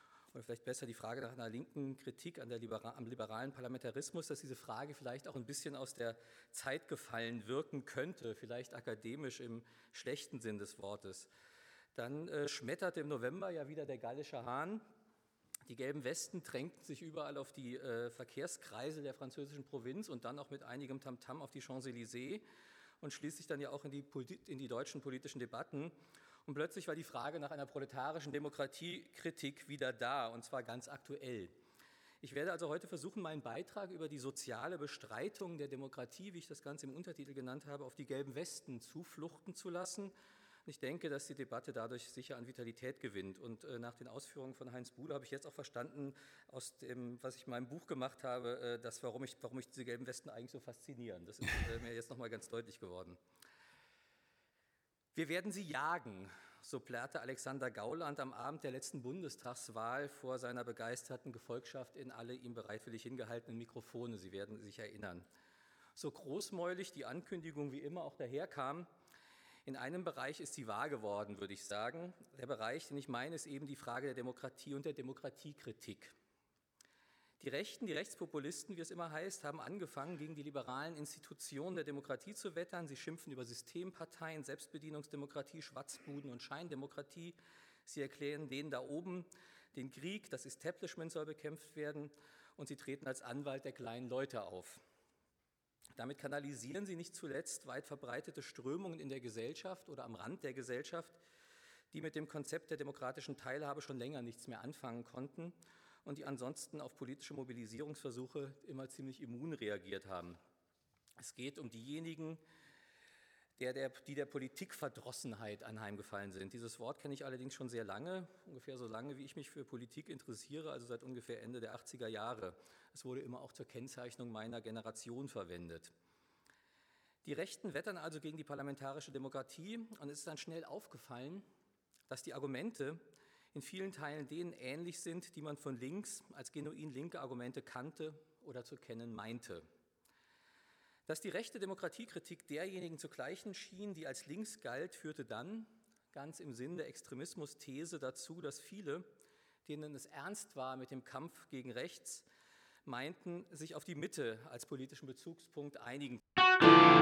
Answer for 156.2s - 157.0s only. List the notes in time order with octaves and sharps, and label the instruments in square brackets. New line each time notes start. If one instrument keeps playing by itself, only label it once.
[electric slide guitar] F#4
[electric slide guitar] D3 F3 D5 [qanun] E3 F4 A4